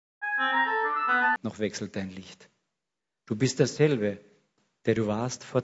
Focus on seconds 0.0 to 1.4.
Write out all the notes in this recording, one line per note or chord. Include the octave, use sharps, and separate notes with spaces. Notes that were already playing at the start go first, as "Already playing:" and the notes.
G#5
C4
A#5
A4
D4
E6
B3
A5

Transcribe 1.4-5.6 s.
noch wechselt dein Licht. Du bist derselbe, der du warst vor